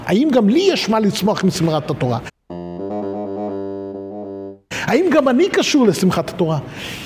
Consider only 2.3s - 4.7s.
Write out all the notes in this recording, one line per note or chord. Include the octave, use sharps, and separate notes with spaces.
F2
G2
G#2
G2
G#2
G2
G#2
G2
G2
G#2
G2